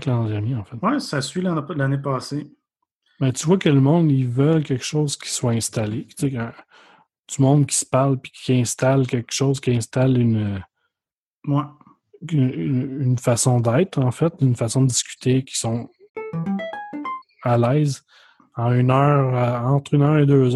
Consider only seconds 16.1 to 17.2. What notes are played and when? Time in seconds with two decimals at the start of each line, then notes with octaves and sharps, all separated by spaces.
16.17 A4
16.33 E3
16.46 G3
16.59 E5
16.73 G#5
16.93 D4
17.05 C6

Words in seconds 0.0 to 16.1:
que l'an dernier, en fait. Ouais, ça suit l'an- l'année passée. Mais tu vois que le monde, ils veulent quelque chose qui soit installé. Tu sais, quand- du monde qui se parle puis qui installe quelque chose, qui installe une, Ouais. Une, une façon d'être, en fait, une façon de discuter, qui sont